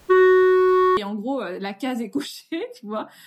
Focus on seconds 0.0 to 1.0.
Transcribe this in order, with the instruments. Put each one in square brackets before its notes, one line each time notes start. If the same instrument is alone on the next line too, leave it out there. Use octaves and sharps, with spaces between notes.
[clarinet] F#4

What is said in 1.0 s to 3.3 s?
Et en gros, la case est cochée, tu vois.